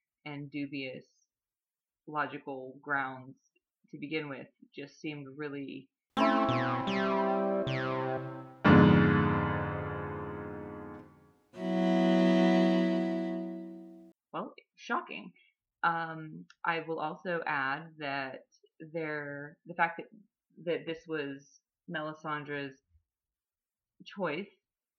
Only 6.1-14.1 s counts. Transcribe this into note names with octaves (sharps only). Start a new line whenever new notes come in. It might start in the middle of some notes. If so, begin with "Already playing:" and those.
A3 C4 C#4 E4
B2
G3
C3
F2 G#2 B2 D3 G#3
F#3 B3 E4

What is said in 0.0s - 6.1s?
and dubious logical grounds to begin with just seemed really,